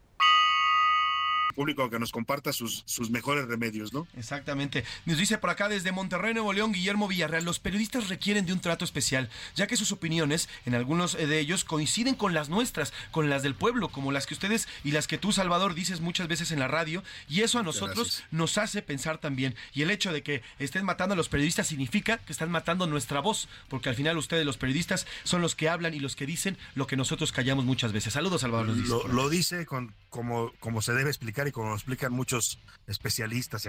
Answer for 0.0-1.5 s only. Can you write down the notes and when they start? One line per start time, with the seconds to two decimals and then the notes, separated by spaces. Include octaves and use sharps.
0.20 C#6 D#6 B6 C#7 F7 F#7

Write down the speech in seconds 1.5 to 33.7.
público a que nos comparta sus, sus mejores remedios, ¿no? Exactamente. Nos dice por acá desde Monterrey, Nuevo León, Guillermo Villarreal, los periodistas requieren de un trato especial, ya que sus opiniones, en algunos eh, de ellos, coinciden con las nuestras, con las del pueblo, como las que ustedes y las que tú, Salvador, dices muchas veces en la radio, y eso a nosotros gracias. nos hace pensar también. Y el hecho de que estén matando a los periodistas significa que están matando nuestra voz, porque al final ustedes, los periodistas, son los que hablan y los que dicen lo que nosotros callamos muchas veces. Saludos, Salvador. Lo, dice con, como, como se debe explicar y como lo explican muchos especialistas y